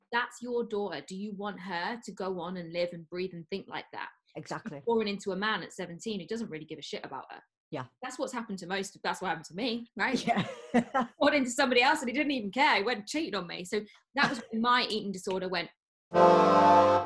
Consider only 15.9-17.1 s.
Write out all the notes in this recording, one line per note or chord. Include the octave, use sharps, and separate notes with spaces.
G2 D3 F3 A3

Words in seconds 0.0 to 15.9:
that's your daughter. Do you want her to go on and live and breathe and think like that? Exactly. Pouring into a man at 17 who doesn't really give a shit about her yeah. That's what's happened to most. That's what happened to me, right? Yeah. Got into somebody else and he didn't even care. He went cheating on me. So that was when my eating disorder went